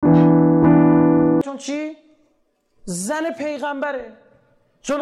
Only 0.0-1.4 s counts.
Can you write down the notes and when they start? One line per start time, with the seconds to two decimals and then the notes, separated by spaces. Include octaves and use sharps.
0.03 E3 B3 D4
0.62 E3 B3 D4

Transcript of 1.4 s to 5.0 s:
چون چی؟ زن پیغمبره چون